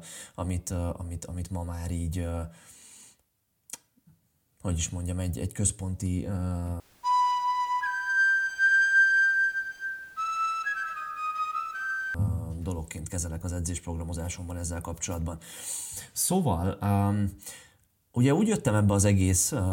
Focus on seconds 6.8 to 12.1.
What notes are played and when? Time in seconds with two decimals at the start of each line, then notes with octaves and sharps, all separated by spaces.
7.04 B5
7.82 G#6
7.86 G6
10.17 E6
10.65 G#6
10.76 G6
10.86 E6
10.95 D#6
11.15 D#6
11.34 D#6
11.54 E6
11.74 G6